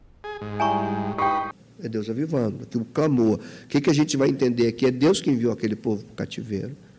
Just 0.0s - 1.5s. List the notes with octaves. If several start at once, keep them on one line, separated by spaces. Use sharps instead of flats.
G#4
G#2
G3 E4 G5 G#5 A#5 C#6
D#4 G4 B4 G5 C#6 D#6 G6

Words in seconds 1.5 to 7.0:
É Deus avivando, aqui o clamor. O que, que a gente vai entender aqui? É Deus que enviou aquele povo para o cativeiro.